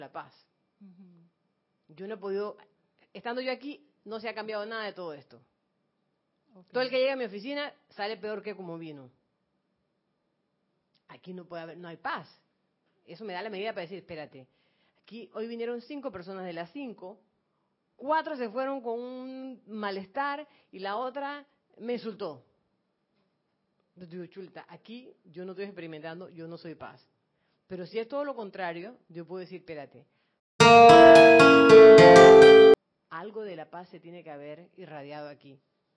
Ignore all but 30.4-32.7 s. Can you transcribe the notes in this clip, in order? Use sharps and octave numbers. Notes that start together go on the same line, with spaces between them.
A#3
E4
G#5
C#4
A3
F3
G4
G5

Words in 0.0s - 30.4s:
la paz. Yo no he podido, estando yo aquí, no se ha cambiado nada de todo esto. Todo el que llega a mi oficina sale peor que como vino. Aquí no puede haber, no hay paz. Eso me da la medida para decir, espérate, aquí hoy vinieron cinco personas de las cinco, cuatro se fueron con un malestar y la otra me insultó. Yo digo, chulta, aquí yo no estoy experimentando, yo no soy paz. Pero si es todo lo contrario, yo puedo decir, espérate,